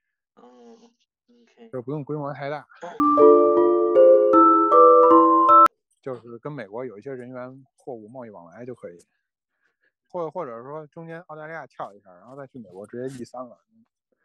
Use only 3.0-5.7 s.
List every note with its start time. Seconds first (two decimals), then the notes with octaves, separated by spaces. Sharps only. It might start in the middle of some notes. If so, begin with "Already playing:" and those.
Already playing: D4 D6
3.17 F4 A4 D5
3.57 F4
3.95 G#4 C5
4.33 E4 E6
4.72 B4 D5 D6
5.03 B5
5.11 E4 C6
5.49 D5 E6